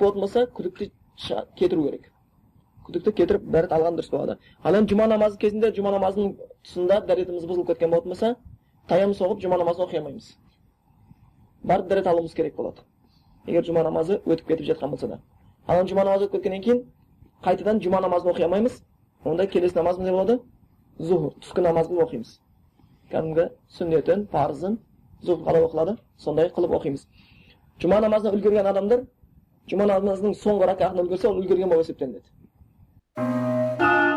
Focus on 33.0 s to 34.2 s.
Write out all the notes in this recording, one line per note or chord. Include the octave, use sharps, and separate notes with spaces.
B2 C4 D#5
D4 F4 G#5 D#6 F6 E7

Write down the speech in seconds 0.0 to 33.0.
болатын болса күдікті кетіру керек. Күдікті кетіріп дәрет алған дұрыс болады. Ал енді жұма намазы кезінде жұма намазының тұсында дәретіміз бұзылып кеткен болатын болса таям соғып жұма намазын оқи алмаймыз барып дәрет алуымыз керек болады. Егер жұма намазы өтіп кетіп жатқан болса да. Ал жұма намазы өтіп кеткеннен кейін қайтадан жұма намазын оқи алмаймыз. Онда келесі намазымыз не болады зухр түскі намазды оқимыз кәдімгі сүннетін парызын зухр қалай оқылады сондай қылып оқимыз жұма намазына үлгерген адамдар жұма намазының соңғы ракатына үлгерсе ол үлгерген болып есептелінеді